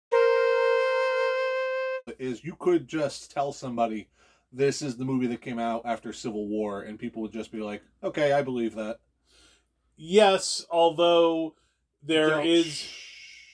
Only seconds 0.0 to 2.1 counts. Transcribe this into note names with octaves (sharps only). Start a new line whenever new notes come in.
A#4 C5